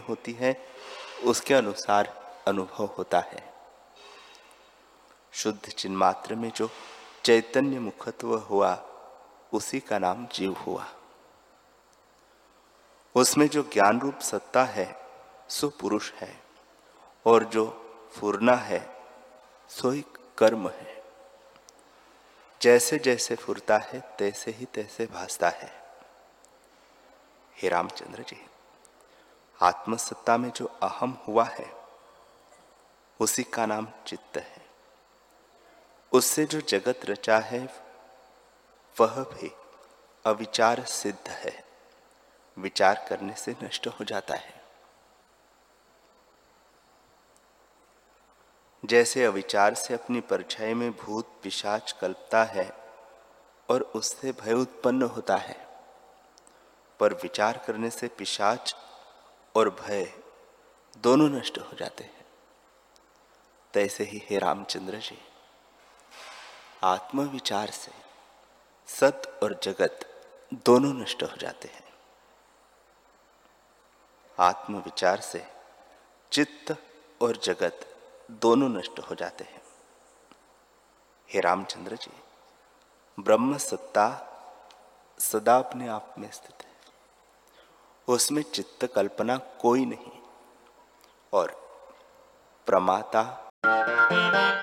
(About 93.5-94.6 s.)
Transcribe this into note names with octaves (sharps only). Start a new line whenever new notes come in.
A2 F6
G6
A#2
F6
F3 A3
F6
F6
G3 A#3 G6